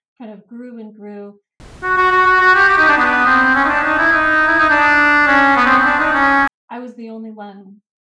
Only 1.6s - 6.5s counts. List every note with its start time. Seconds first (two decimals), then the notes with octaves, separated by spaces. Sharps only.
1.83 F#4
1.97 F#4
2.12 F#4
2.26 F#4
2.41 F#4
2.55 G4
2.69 G4
2.78 D#4
2.89 D4
2.98 B3
3.26 C4
3.55 C#4
3.65 D#4
3.69 D4
3.84 D#4
3.98 E4
4.13 D#4
4.48 E4
4.59 D#4
4.70 D4
5.27 C#4
5.57 B3
5.66 C4
5.85 D4
5.99 D#4
6.14 C#4